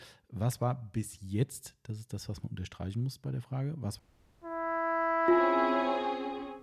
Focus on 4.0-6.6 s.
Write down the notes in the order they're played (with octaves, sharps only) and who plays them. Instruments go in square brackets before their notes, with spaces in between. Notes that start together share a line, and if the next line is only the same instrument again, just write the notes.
[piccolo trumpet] E4
[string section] C4 C#4 G#4 [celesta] F4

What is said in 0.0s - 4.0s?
Was war bis jetzt, das ist das, was man unterstreichen muss bei der Frage, was